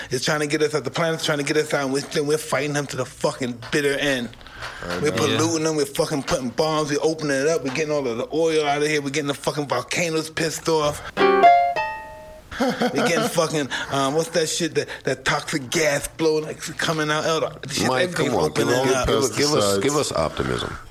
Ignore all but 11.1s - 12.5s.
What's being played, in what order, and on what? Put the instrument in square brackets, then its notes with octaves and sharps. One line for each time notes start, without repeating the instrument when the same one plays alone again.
[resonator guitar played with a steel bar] G3 C4 C#4 F#4 G4
C#5 F5
D#5 A5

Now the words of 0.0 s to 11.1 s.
It's trying to get us out. The planet's trying to get us out, and we're, we're fighting them to the fucking bitter end. We're polluting them. We're fucking putting bombs. We're opening it up. We're getting all of the oil out of here. We're getting the fucking volcanoes pissed off.